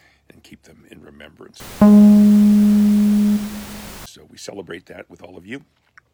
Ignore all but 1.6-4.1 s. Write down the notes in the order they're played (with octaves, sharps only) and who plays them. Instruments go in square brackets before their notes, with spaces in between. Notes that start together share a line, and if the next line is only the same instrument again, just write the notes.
[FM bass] G#3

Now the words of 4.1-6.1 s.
So we celebrate that with all of you.